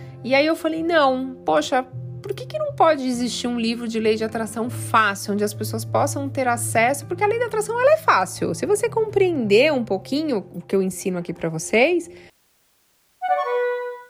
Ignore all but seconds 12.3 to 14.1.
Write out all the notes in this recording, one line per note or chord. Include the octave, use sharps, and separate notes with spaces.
F#5
D5
C#6
B4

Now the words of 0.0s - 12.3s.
E aí eu falei, não, poxa, por que, que não pode existir um livro de lei de atração fácil, onde as pessoas possam ter acesso? Porque a lei da atração ela é fácil. Se você compreender um pouquinho o que eu ensino aqui para vocês,